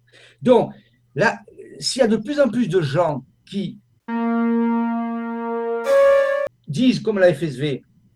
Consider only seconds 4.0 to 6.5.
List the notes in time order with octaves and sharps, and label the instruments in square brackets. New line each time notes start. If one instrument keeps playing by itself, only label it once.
[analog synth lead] A#3
[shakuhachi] C#5 [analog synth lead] D5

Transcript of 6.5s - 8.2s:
disent comme la FSV,